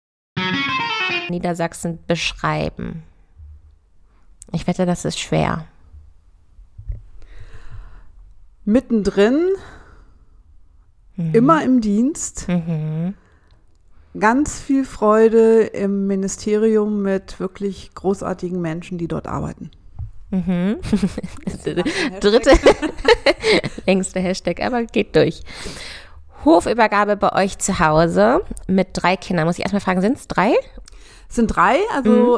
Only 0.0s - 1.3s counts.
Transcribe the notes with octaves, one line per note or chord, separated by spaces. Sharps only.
F#3
C#4
C5
A#4
A4
F#4
F4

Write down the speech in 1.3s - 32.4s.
Niedersachsen beschreiben. Ich wette, das ist schwer. Mittendrin, mhm. immer im Dienst, mhm. ganz viel Freude im Ministerium mit wirklich großartigen Menschen, die dort arbeiten. Mhm. Dritte, längste Hashtag, aber geht durch. Hofübergabe bei euch zu Hause mit drei Kindern. Muss ich erstmal fragen, sind es drei? Es sind drei. Also